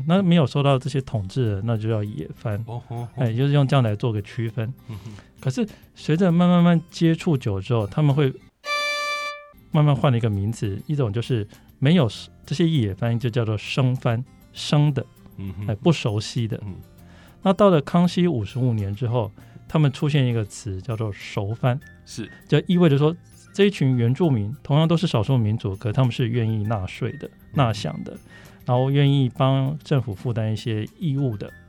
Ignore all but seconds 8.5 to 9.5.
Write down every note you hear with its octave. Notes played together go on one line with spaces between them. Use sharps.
D5 D6